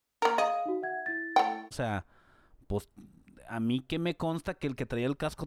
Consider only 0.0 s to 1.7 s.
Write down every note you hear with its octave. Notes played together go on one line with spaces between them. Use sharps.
A#3 A#4
G#4 D#5 F5
D#4 F#4
E5 F#5 G#6
E4 A6
A3 F#5 G5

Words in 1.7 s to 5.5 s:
sea. Pues. A mí que me consta que el que traía el casco